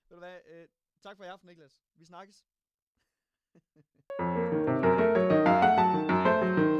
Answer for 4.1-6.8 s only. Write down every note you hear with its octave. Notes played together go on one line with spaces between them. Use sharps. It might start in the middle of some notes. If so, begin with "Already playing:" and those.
Already playing: C#5
F2
A#3
D#3
C3
F#2 A#4
A3 A#4
F#3 C#5
D#3 D#5
F#2 F5
A3 F#5
F#3 A5
D#3
F#2
A3 C5
F#3
D#3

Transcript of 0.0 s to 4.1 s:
Ved du hvad? Øh, tak for i aften, Niklas. Vi snakkes.